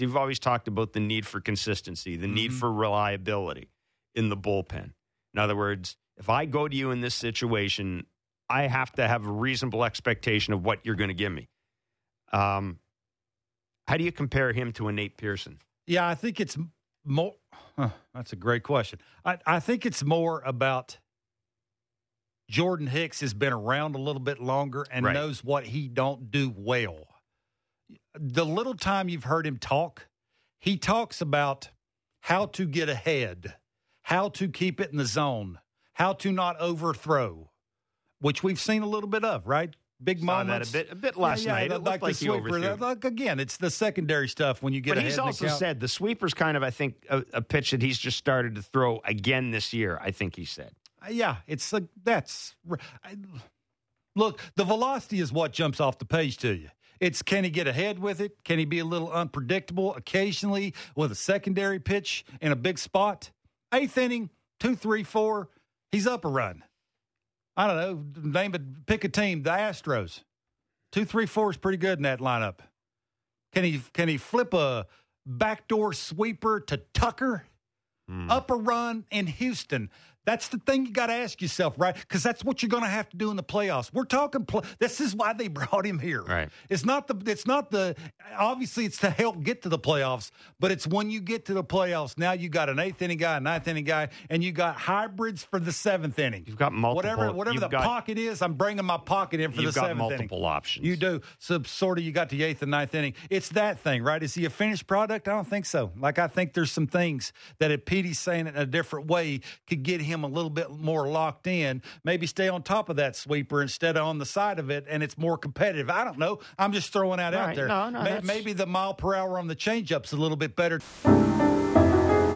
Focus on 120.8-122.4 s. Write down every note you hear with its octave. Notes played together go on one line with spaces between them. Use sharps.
C#2 C3 E3 A3 D4
D4
F1 F2 C3 E4
F#4
G#4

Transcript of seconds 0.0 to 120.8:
You've always talked about the need for consistency, the need for reliability in the bullpen. In other words, if I go to you in this situation, I have to have a reasonable expectation of what you're going to give me. Um, how do you compare him to a Nate Pearson? Yeah, I think it's more. Huh, that's a great question. I, I think it's more about Jordan Hicks has been around a little bit longer and Right. knows what he don't do well. The little time you've heard him talk, he talks about how to get ahead, how to keep it in the zone, how to not overthrow, which we've seen a little bit of, right? Big Saw that a bit- a bit last night. It like, like the he sweeper. Like, again, it's the secondary stuff when you get But ahead. he's in the also said the sweeper's kind of, I think, a, a pitch that he's just started to throw again this year. I think he said. Uh, yeah, it's like that's I, look. The velocity is what jumps off the page to you. It's can he get ahead with it? Can he be a little unpredictable occasionally with a secondary pitch in a big spot? Eighth inning, two, three, four. He's up a run. I don't know. Name it. Pick a team. The Astros. Two, three, four is pretty good in that lineup. Can he? Can he flip a backdoor sweeper to Tucker? Hmm. Up a run in Houston. That's the thing you got to ask yourself, right? Because that's what you're going to have to do in the playoffs. We're talking. Pl- this is why they brought him here. Right. It's not the. It's not the. Obviously, it's to help get to the playoffs. But it's when you get to the playoffs. Now you got an eighth inning guy, a ninth inning guy, and you got hybrids for the seventh inning. You've got multiple- Whatever. Whatever the got- pocket is, I'm bringing my pocket in for You've the got seventh multiple inning. options. You do. So sort of you got the eighth and ninth inning. It's that thing, right? Is he a finished product? I don't think so. Like I think there's some things that if Petey's saying it in a different way could get him a little bit more locked in. Maybe stay on top of that sweeper instead of on the side of it, and it's more competitive. I don't know. I'm just throwing that out there. No, no, May- maybe the mile per hour on the changeup's a little bit better